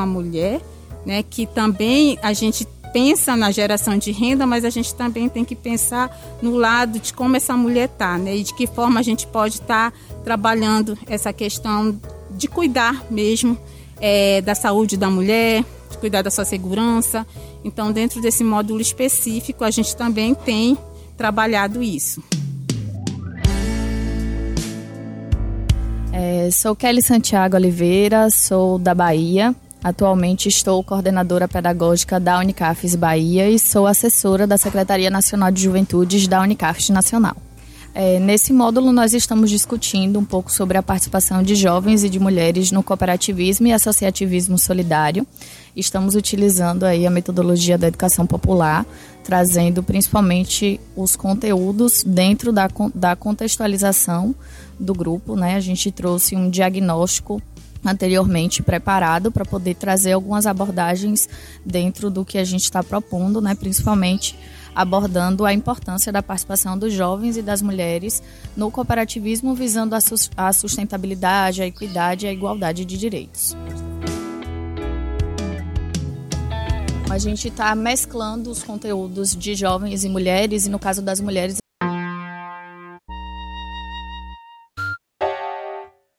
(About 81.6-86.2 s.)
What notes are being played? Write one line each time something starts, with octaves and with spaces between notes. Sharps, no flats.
F3
B1 A#5
G2 F6
G4 C#5 D#5 F5 F#5 A5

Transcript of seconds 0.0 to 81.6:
a mulher, né, que também a gente pensa na geração de renda, mas a gente também tem que pensar no lado de como essa mulher está, né? E de que forma a gente pode estar tá trabalhando essa questão de cuidar mesmo é, da saúde da mulher, de cuidar da sua segurança. Então, dentro desse módulo específico, a gente também tem trabalhado isso. É, sou Kelly Santiago Oliveira, sou da Bahia. Atualmente estou coordenadora pedagógica da Unicafes Bahia e sou assessora da Secretaria Nacional de Juventudes da Unicafes Nacional. É, nesse módulo, nós estamos discutindo um pouco sobre a participação de jovens e de mulheres no cooperativismo e associativismo solidário. Estamos utilizando aí a metodologia da educação popular, trazendo principalmente os conteúdos dentro da, da contextualização do grupo. Né? A gente trouxe um diagnóstico anteriormente preparado para poder trazer algumas abordagens dentro do que a gente está propondo, né, principalmente abordando a importância da participação dos jovens e das mulheres no cooperativismo visando a sustentabilidade, a equidade e a igualdade de direitos. A gente está mesclando os conteúdos de jovens e mulheres, e no caso das mulheres,